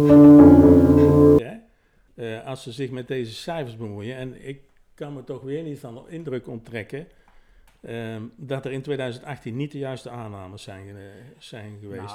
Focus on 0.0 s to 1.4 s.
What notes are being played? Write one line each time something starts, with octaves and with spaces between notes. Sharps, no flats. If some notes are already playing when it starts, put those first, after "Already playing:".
Already playing: D3
D4
D3
D4
F2 C#4
F2
D3
D3